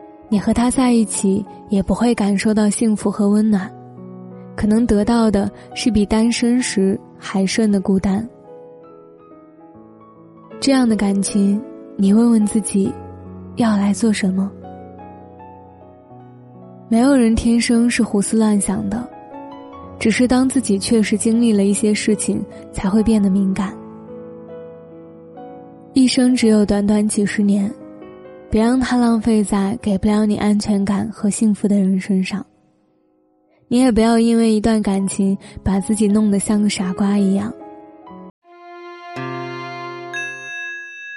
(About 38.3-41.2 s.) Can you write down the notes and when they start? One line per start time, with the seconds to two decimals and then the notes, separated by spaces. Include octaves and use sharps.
38.49 F4
39.16 C3
40.14 G#6 E7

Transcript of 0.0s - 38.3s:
你和他在一起也不会感受到幸福和温暖，可能得到的是比单身时还深的孤单。这样的感情，你问问自己，要来做什么？没有人天生是胡思乱想的，只是当自己确实经历了一些事情，才会变得敏感。一生只有短短几十年。别让它浪费在给不了你安全感和幸福的人身上。你也不要因为一段感情把自己弄得像个傻瓜一样，